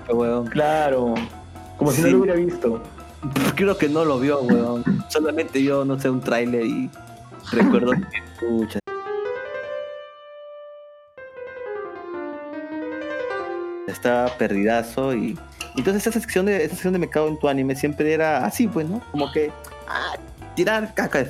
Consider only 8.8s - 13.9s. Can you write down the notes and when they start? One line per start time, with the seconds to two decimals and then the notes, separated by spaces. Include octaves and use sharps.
8.87 G4
9.06 G#4
9.25 B4
9.36 C5
9.45 D5
9.54 C5
9.63 D5
11.18 C5
11.37 B4
11.47 C5
11.56 B4
11.66 G#4
11.75 G4
11.85 F4
11.95 F4
12.14 D4
12.33 D4
12.53 D#4
12.72 D#4
12.82 B4
12.92 C5
13.01 D5
13.10 C5
13.19 B4
13.30 G4
13.39 F4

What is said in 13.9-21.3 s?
estaba perdidazo y... Entonces esa sección de esa sección de Me cago en tu anime siempre era así, pues, ¿no? Como que, ah, tirar caca es